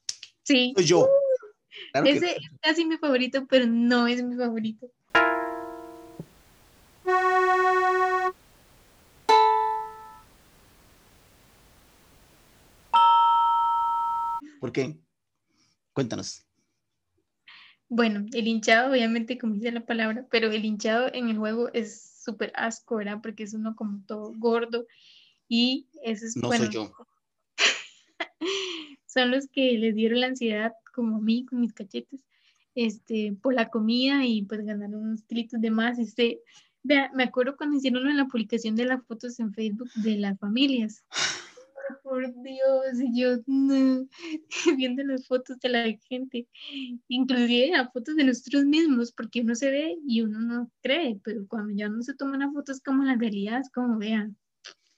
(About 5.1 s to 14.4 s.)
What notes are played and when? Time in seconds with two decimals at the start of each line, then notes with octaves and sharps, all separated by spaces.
5.15 E4 F4 A#4 G#5 A#5
7.07 F#4
9.29 A4 A5 B5
12.94 A#5 E6 G7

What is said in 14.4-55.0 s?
¿Por qué? Cuéntanos. Bueno, el hinchado, obviamente, como dice la palabra, pero el hinchado en el juego es súper asco, ¿verdad? Porque es uno como todo gordo y ese es, No bueno, soy yo. son los que les dieron la ansiedad, como a mí, con mis cachetes, este, por la comida y pues ganaron unos kilitos de más. Este, vea, me acuerdo cuando hicieron de la publicación de las fotos en Facebook de las familias. Por Dios, yo no, viendo las fotos de la gente, inclusive las fotos de nosotros mismos, porque uno se ve y uno no cree, pero cuando ya uno se toma una foto es como la realidad, es como vean,